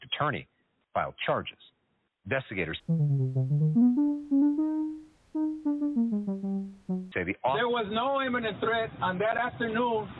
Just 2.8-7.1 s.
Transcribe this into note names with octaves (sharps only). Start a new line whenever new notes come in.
E3
D3
C#3
C3
C3
D3
D#3
A#3
B3
D4
C#4
D4
D#4
D#4
D4
D4
A#3
G#3
G3
G3
F#3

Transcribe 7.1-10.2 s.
say the There was no imminent threat on that afternoon